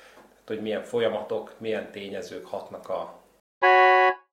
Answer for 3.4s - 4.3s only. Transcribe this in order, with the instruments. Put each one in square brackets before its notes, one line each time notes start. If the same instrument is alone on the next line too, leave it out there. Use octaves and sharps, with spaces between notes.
[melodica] F#4 C#5 G#5 B5